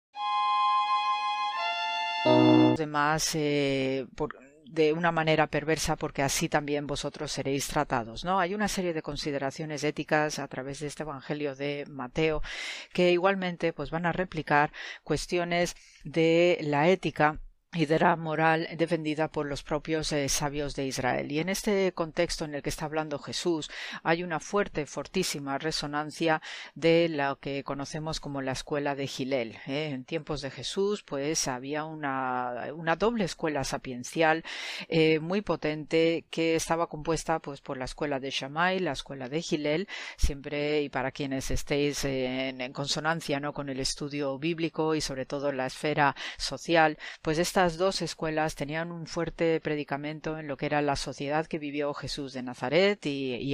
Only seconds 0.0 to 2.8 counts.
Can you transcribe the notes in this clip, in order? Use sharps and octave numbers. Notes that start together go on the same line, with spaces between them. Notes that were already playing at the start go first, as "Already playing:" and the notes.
G#5 C6
F5 A5
B2 D#4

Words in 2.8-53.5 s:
demás eh, de una manera perversa porque así también vosotros seréis tratados, ¿no? Hay una serie de consideraciones éticas a través de este evangelio de Mateo que igualmente pues van a replicar cuestiones de la ética y de la moral defendida por los propios eh, sabios de Israel. Y en este contexto en el que está hablando Jesús hay una fuerte, fortísima resonancia de lo que conocemos como la escuela de Gilel. ¿eh? En tiempos de Jesús, pues había una, una doble escuela sapiencial eh, muy potente que estaba compuesta pues por la escuela de Shammai, la escuela de Gilel, siempre y para quienes estéis en, en consonancia ¿no? con el estudio bíblico y sobre todo la esfera social, pues esta estas dos escuelas tenían un fuerte predicamento en lo que era la sociedad que vivió Jesús de Nazaret y,